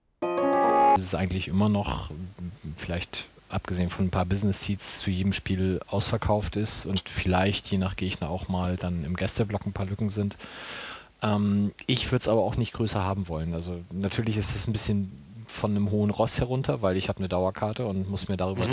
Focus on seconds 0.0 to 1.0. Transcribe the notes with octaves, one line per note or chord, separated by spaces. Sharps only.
F3 D#5
C#5
C#4
G4
A#3
G#4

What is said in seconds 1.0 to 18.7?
es eigentlich immer noch, vielleicht abgesehen von ein paar Business Seats zu jedem Spiel ausverkauft ist und vielleicht je nach Gegner auch mal dann im Gästeblock ein paar Lücken sind. Ähm, ich würde es aber auch nicht größer haben wollen. Also natürlich ist es ein bisschen von einem hohen Ross herunter, weil ich habe eine Dauerkarte und muss mir darüber mhm.